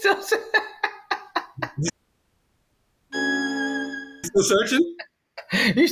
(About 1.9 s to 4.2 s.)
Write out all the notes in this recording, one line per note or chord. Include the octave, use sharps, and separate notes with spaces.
D2 C#4 G#6